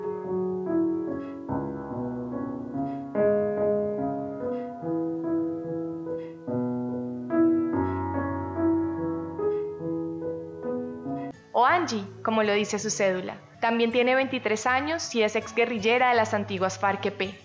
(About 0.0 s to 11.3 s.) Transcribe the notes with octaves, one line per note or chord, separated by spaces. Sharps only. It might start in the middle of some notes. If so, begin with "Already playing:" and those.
Already playing: F#3 G#4
F#3
E4
C#4
C#2
B2
C#4
C#3
G#3
G#3
C#3
B3
E3
E4
E3
B4
B2
B4
E4
F#2
C#4
E4
E3
G#4
E3
B4
B3
C#3